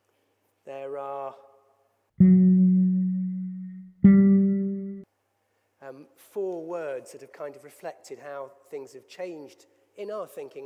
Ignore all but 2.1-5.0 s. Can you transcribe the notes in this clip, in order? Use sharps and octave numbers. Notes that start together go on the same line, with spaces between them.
F#3
G3